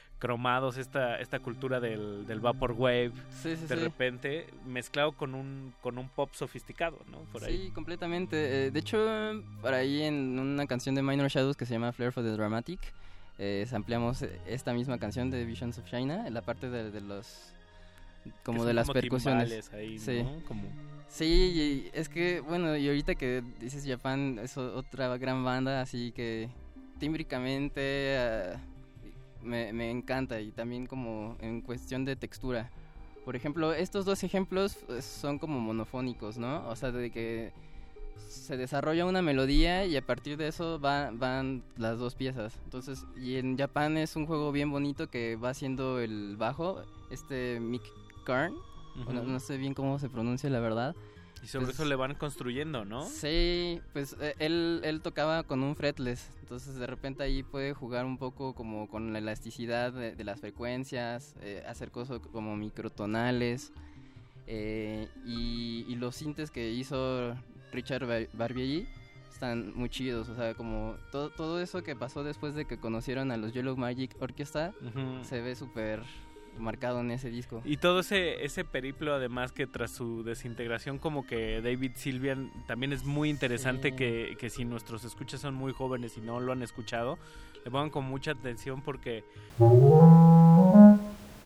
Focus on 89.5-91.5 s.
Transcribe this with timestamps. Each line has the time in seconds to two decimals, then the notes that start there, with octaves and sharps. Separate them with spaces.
89.60 A#2
89.70 B2
89.80 C#3
89.90 D#3
90.00 E3
90.58 F#3
90.73 G#3